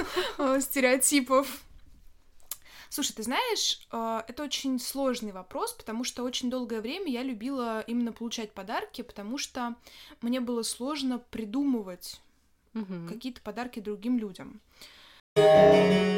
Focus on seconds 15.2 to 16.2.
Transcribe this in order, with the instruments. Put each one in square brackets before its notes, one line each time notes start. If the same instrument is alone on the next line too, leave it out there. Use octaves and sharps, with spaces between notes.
[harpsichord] D#3 G#4
F#2
F#3
F#3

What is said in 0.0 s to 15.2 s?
э, стереотипов. Слушай, ты знаешь, э, это очень сложный вопрос, потому что очень долгое время я любила именно получать подарки, потому что мне было сложно придумывать Мгм. какие-то подарки другим людям.